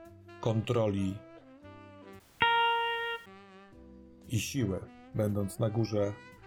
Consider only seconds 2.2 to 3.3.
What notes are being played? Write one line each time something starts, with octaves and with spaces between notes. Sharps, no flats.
A#4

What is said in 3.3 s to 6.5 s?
i siły, będąc na górze,